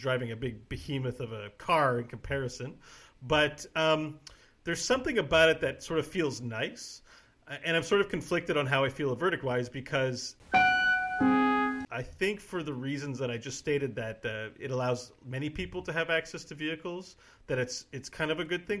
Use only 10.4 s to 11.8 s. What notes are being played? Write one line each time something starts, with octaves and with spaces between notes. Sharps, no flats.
F#5 F#6 D7
C4 G#4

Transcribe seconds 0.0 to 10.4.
driving a big behemoth of a car in comparison, but um, there's something about it that sort of feels nice. Uh, And I'm sort of conflicted on how I feel verdict wise because